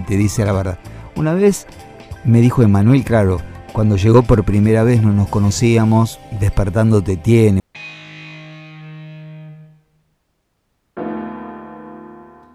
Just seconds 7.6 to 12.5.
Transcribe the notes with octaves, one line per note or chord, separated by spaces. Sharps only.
D#3 G#5
D#2 F3 A3 B3 D#4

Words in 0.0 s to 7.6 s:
te dice la verdad? Una vez me dijo Emanuel, claro, cuando llegó por primera vez no nos conocíamos, despertando te tiene,